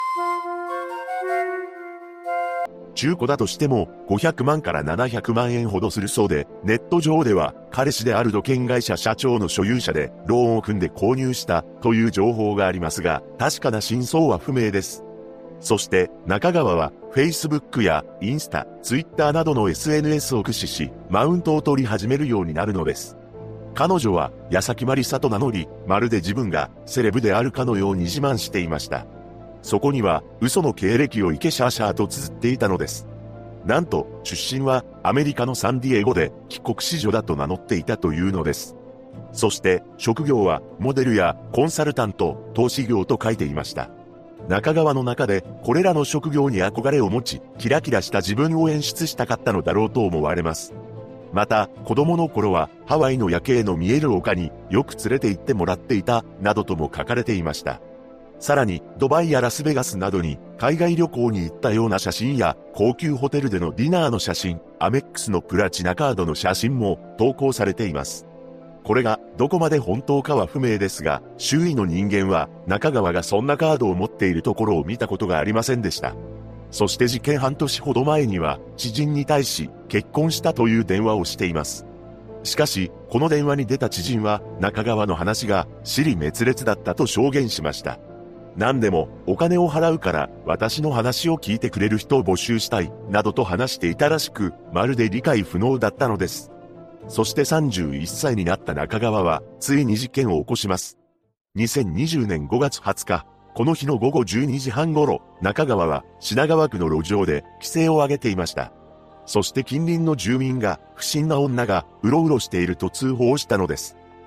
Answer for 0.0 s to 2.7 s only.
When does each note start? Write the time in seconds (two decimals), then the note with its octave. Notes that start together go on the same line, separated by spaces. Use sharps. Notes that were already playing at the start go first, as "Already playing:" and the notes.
Already playing: C6
0.15 F4
0.42 F4
0.68 C5 C#6
0.88 A#5
0.94 C5
1.07 F#5
1.20 F#4
1.27 F5
1.46 F4
1.73 F4
1.99 F4
2.25 C5 F5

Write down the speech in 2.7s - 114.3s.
中古だとしても500万から700万円ほどするそうで、ネット上では彼氏である土建会社社長の所有者でローンを組んで購入したという情報がありますが、確かな真相は不明です。そして中川は Facebook やインスタ、Twitter などの SNS を駆使し、マウントを取り始めるようになるのです。彼女は矢崎まりさと名乗り、まるで自分がセレブであるかのように自慢していました。そこには嘘の経歴をイケシャーシャーと綴っていたのです。なんと、出身はアメリカのサンディエゴで帰国子女だと名乗っていたというのです。そして、職業はモデルやコンサルタント、投資業と書いていました。中川の中でこれらの職業に憧れを持ち、キラキラした自分を演出したかったのだろうと思われます。また、子供の頃はハワイの夜景の見える丘によく連れて行ってもらっていた、などとも書かれていました。さらに、ドバイやラスベガスなどに海外旅行に行ったような写真や、高級ホテルでのディナーの写真、アメックスのプラチナカードの写真も投稿されています。これがどこまで本当かは不明ですが、周囲の人間は中川がそんなカードを持っているところを見たことがありませんでした。そして事件半年ほど前には知人に対し結婚したという電話をしています。しかし、この電話に出た知人は中川の話が尻滅裂だったと証言しました。何でもお金を払うから私の話を聞いてくれる人を募集したい、などと話していたらしく、まるで理解不能だったのです。そして31歳になった中川は、ついに事件を起こします。2020年5月20日、この日の午後12時半頃、中川は品川区の路上で規制を上げていました。そして近隣の住民が不審な女がうろうろしていると通報したのです。